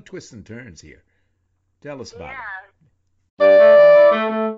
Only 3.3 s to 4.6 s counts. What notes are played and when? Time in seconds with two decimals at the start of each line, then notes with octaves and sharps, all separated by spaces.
3.40 G2 D5
3.58 A3
3.77 E3
3.94 E4
4.12 A3
4.30 A3